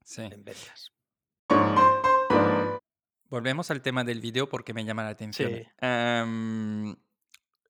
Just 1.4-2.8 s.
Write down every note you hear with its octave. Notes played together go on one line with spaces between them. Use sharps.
G#2 F3 A#3 D4 C#5 C#6
C5 C6
C5 C6
G#2 F3 A#3 D4 B4 B5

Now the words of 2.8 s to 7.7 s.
Volvemos al tema del video porque me llama la atención. Em,